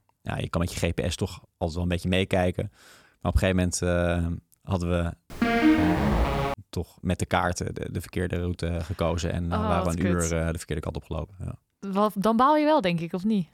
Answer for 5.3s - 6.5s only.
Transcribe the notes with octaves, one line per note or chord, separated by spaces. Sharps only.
A#3
D#4
F2
C#2
A1
C#3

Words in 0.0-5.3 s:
ja, je kan met je GPS toch altijd wel een beetje meekijken. Maar op een gegeven moment uh, hadden we